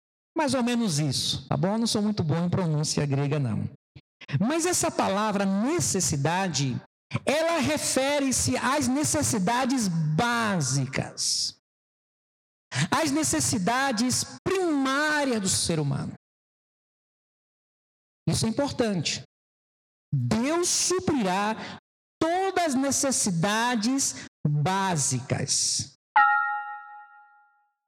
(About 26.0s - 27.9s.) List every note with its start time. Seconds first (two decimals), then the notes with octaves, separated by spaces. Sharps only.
26.16 G#5 E6 F6 A#6